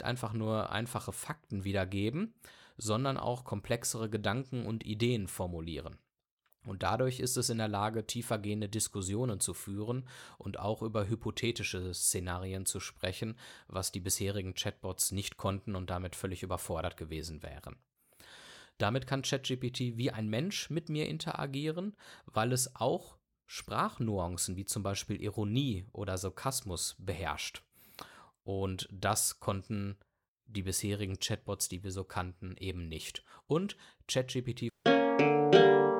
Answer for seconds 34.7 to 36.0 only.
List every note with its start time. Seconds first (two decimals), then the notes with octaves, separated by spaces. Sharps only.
34.86 A#3 C#4
35.19 D3
35.53 G3 A#3